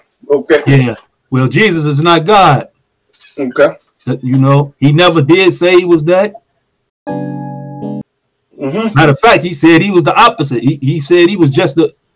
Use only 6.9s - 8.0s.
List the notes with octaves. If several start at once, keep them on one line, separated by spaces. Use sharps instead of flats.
C#3 F#3 B3 D4 G#5
C#3 G#3 B3 D4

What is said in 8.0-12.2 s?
Mm-hmm. Matter of fact, he said he was the opposite. He, he said he was just the,